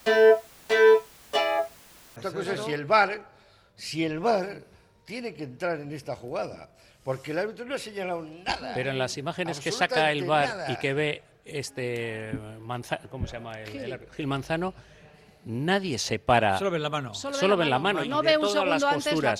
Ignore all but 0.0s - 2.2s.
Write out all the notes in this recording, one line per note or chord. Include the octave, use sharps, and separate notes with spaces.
A3 E4 A4
A3 E4 A4
E4 G#4 D5